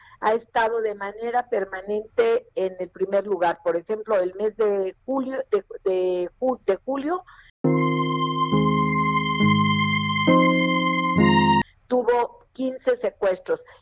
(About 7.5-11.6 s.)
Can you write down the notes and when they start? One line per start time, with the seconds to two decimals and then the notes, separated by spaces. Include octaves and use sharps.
7.64 D#3 C4 F4 A#4 C6
8.52 D#2 D#3 G#3 C4 G#4
9.40 G#2 D#3 G#3
10.27 F3 C4 D#4 C5
11.15 F2 D#3 G#3 C4 F4 A#5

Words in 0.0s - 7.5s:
ha estado de manera permanente en el primer lugar. Por ejemplo, el mes de julio, de, de, de julio